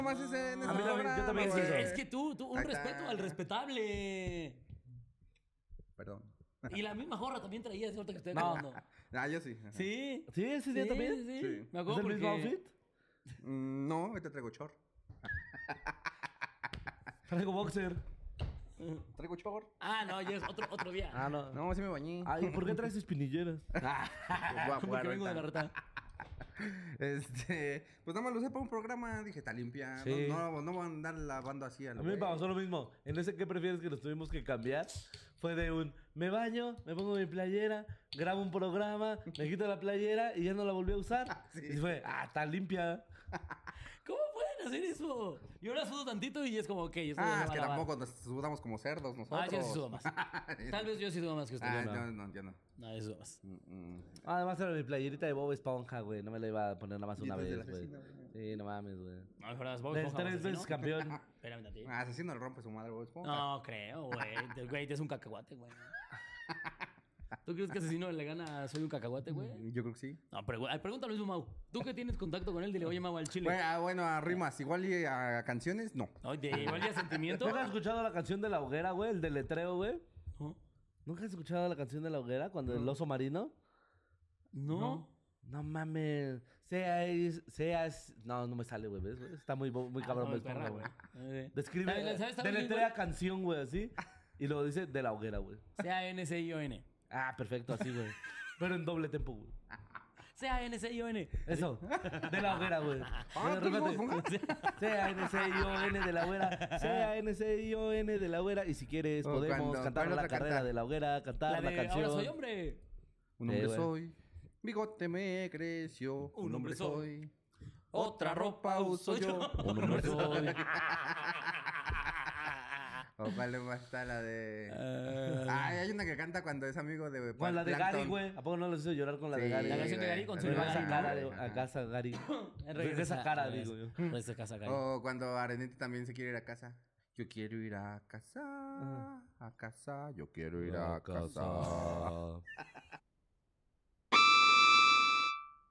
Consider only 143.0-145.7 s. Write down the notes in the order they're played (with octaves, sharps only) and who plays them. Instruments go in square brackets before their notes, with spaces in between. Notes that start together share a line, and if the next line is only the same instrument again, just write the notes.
[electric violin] D6 E6